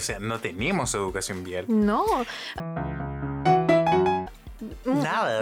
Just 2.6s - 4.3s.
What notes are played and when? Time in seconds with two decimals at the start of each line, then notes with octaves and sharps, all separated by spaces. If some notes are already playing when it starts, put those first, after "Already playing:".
Already playing: E3
2.76 C#2
2.99 C#2
3.22 C#3
3.45 E3 F#4 F#5
3.68 E3 E4 E5
3.87 G#5
3.91 F#2 F#4 F#5
4.06 G#5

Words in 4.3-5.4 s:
Nada.